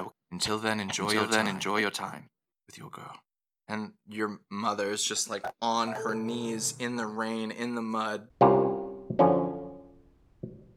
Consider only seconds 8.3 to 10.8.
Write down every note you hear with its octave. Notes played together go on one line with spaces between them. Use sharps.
C2 C#4 F4 G4 A#4 A#5
F#2 D3 F3 C#4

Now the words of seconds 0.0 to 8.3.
will. Until then, enjoy Until your then, time. enjoy your time. with your girl. And your mother is just like on her knees in the rain, in the mud,